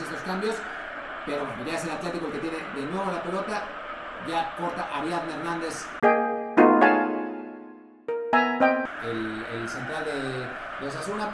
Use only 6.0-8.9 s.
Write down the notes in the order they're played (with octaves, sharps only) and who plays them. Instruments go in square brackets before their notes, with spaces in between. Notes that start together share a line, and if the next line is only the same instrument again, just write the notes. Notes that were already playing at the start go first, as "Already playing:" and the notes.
[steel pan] A#3 G#4 D#5 G5
A3 B3 D#4 F4 F#4
G#4 C#5 F5 F#5 G#5 A5
A#4
B3 E5 G#5 A#5
C4 D#5 G5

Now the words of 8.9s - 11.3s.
el, central de, de, Osasuna.